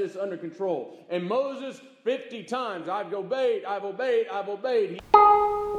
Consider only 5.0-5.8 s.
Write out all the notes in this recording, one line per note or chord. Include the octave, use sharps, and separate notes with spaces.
G#4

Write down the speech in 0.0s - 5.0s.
this under control. And Moses, 50 times, I've obeyed, I've obeyed, I've obeyed.